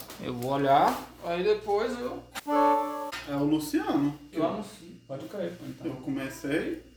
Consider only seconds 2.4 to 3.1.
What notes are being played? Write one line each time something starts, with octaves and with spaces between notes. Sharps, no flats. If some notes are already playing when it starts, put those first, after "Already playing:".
D4 A4 C#5 D5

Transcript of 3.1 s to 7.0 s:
É o Luciano. eu anuncio. Pode crer, pô, então. Eu comecei.